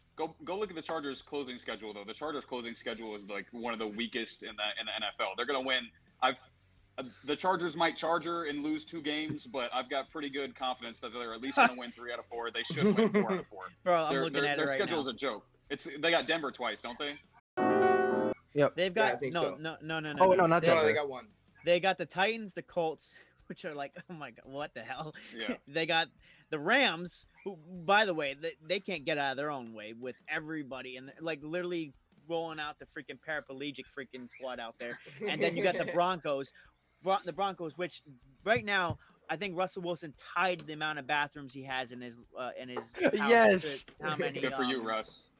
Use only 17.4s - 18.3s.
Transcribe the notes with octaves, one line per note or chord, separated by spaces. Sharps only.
A#2 A3 C4 D#4 F#4
G4
F#4
A#2 A3 C4 D#4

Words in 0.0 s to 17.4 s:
go go look at the Chargers closing schedule though. The Chargers closing schedule is like one of the weakest in the in the NFL. They're gonna win. I've uh, the Chargers might charger and lose two games, but I've got pretty good confidence that they're at least gonna win three out of four. They should win four out of four. Bro, I'm their looking their, at their it right schedule now. is a joke. It's they got Denver twice, don't they?